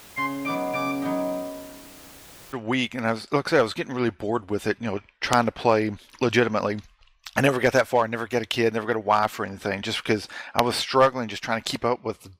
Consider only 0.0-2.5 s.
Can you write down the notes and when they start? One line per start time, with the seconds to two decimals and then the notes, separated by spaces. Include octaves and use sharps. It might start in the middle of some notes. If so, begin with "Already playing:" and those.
0.17 C#3 C6
0.45 F#3 B3 D#4 D6
0.73 C#3 D6
1.02 F#3 B3 D#4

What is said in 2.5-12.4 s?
a week, and I was like I said, I was getting really bored with it. You know, trying to play legitimately. I never got that far. I never got a kid, never got a wife or anything, just because I was struggling, just trying to keep up with the